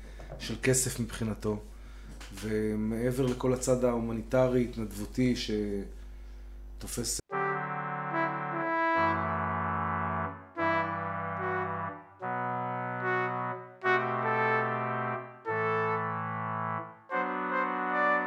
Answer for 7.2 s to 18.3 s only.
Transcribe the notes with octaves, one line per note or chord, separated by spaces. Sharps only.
D3 F#3 C4 G4
E4
E4
F#2 E3 A3
G2 E3 G3 E4
F#4
B2 F#3 B3
F#4
B2 A3 C4 F#4 G4
A4
A2 E3 A3 A4
F#3 B3 D4 F#4 C5
C5
D5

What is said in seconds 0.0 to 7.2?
של כסף מבחינתו. ומעבר לכל הצד ההומניטרי, התנדבותי, שתופס